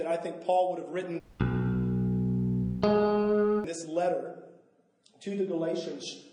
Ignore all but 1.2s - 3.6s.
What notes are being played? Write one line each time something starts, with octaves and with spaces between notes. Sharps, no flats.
B1
G#3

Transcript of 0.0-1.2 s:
that I think Paul would have written